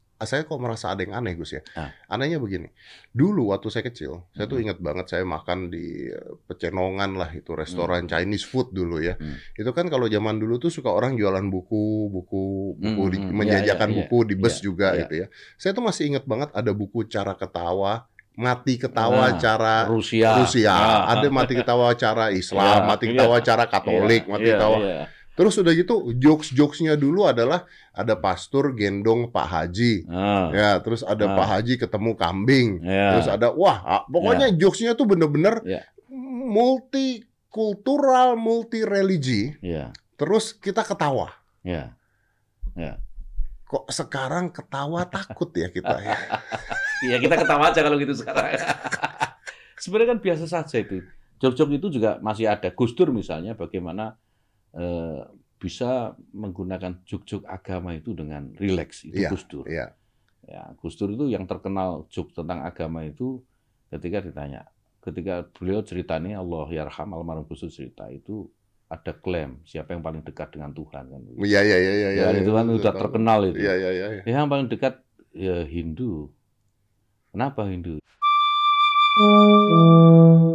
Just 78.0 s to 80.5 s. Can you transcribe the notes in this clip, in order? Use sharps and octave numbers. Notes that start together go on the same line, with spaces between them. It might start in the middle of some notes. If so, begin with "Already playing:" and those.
D6
G#3
E3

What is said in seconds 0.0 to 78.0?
saya kok merasa ada yang aneh, Gus ya. Ah. Anehnya begini, dulu waktu saya kecil, saya tuh ingat banget saya makan di pecenongan lah itu restoran Chinese food dulu ya. Hmm. Itu kan kalau zaman dulu tuh suka orang jualan buku, buku, buku Hmm, di- hmm. menjajakan Iya, iya, buku di bus iya, juga iya. gitu ya. Saya tuh masih ingat banget ada buku cara ketawa, mati ketawa Nah, cara Rusia. Rusia, Ah, ada mati ketawa cara Islam, Iya, mati iya. ketawa cara Katolik, Iya, mati iya, ketawa. iya. Terus udah gitu jokes-jokesnya dulu adalah ada pastor gendong Pak Haji. Ah, Ya, terus ada Ah. Pak Haji ketemu kambing. Iya. Terus ada wah, ah, pokoknya jokesnya tuh bener-bener Iya. multikultural, multi religi. Iya, Terus kita ketawa. iya. Iya. Kok sekarang ketawa takut ya kita ya? Iya, kita ketawa aja kalau gitu sekarang. Sebenarnya kan biasa saja itu. Jok-jok itu juga masih ada. Gus Dur misalnya bagaimana eh, bisa menggunakan jok-jok agama itu dengan rileks itu Iya, Gus Dur. Iya. Ya, Gus Dur itu yang terkenal jok tentang agama itu ketika ditanya, ketika beliau cerita nih Allah yarham almarhum Gus Dur cerita itu ada klaim siapa yang paling dekat dengan Tuhan kan. Iya, iya, iya, iya. Ya, itu kan iya, udah tahu. terkenal itu. Iya, iya, iya. iya. Ya, yang paling dekat ya Hindu. Kenapa Hindu?